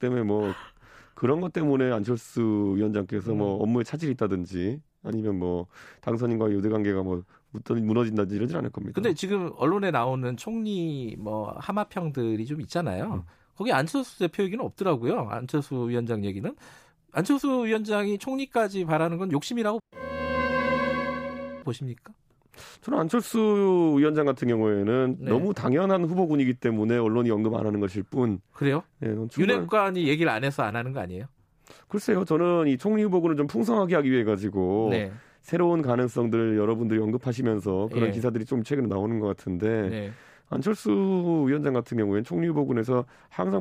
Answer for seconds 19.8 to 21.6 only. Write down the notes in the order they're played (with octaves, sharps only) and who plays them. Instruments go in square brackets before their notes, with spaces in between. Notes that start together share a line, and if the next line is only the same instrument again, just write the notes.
[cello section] D#2 C5 [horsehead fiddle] B3 C#5